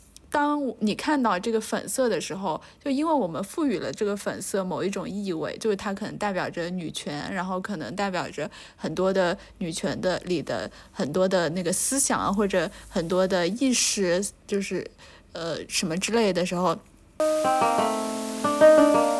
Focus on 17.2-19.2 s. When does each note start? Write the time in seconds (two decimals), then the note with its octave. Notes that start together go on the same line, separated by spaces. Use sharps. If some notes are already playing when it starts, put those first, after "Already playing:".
Already playing: D#4
17.44 C4
17.61 A#3
17.78 A3
18.44 D4
18.61 D#4
18.78 D4
18.94 A#3